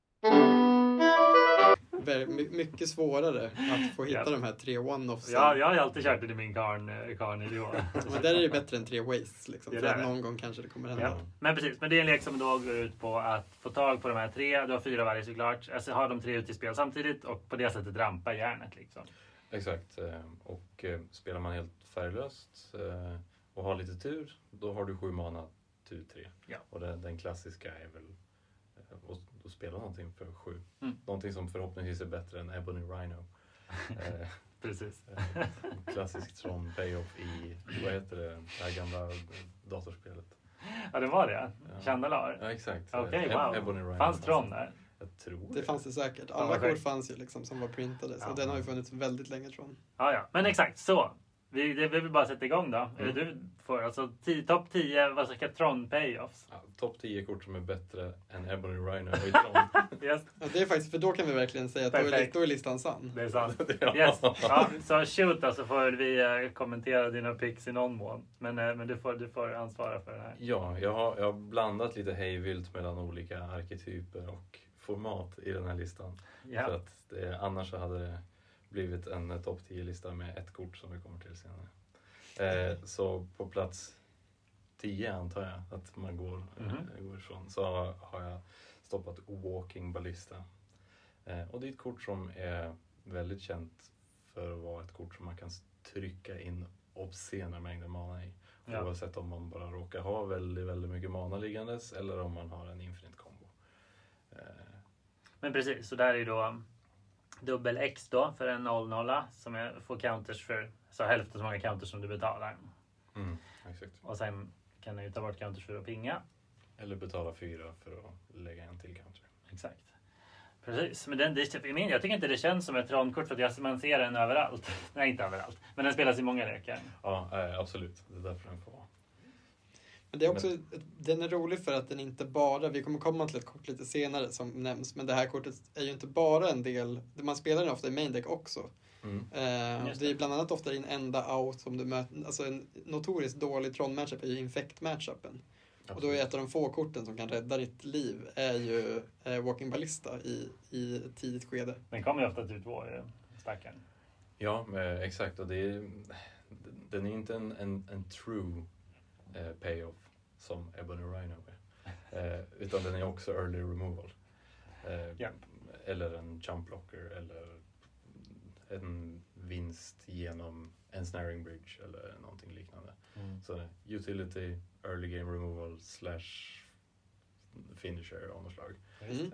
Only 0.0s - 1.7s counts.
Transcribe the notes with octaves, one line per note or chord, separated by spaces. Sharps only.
A3
D3 G3 B3
E4
D5
B4
E5
G4 B4 D5